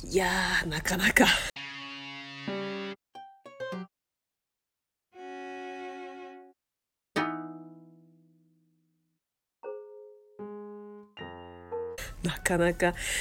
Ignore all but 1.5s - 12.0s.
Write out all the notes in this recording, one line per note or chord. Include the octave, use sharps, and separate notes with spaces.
C#3
G3
G5
C#5
C5
F#3 G4
C#4 F#4
E3 B3 D#4
G#4 C5 A#5
G#3
F2 A#6 F7
A#4 A5